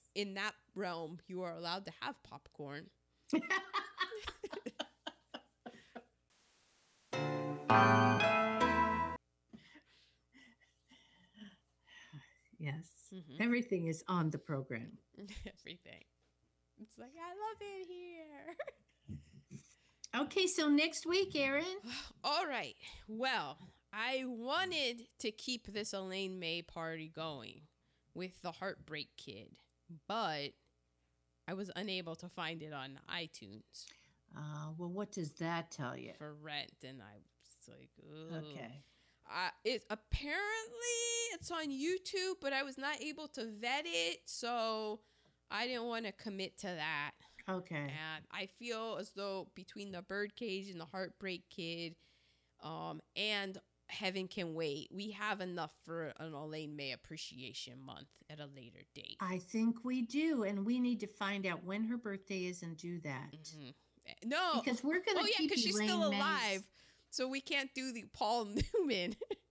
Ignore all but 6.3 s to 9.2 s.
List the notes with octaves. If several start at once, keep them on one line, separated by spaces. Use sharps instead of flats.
A#2 D3 F#4 C5
A2 G3 B3 G#4 G5 F#6 G6
A2 A3 E5 F5 G#5
E2 C4 E4 B4 E5 A#5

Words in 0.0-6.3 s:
in that realm, you are allowed to have popcorn.